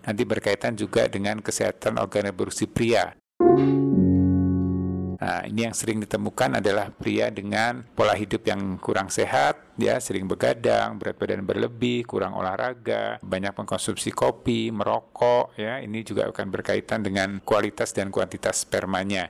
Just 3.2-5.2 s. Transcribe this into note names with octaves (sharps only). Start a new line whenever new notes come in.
F4
C#3 F#4
F#2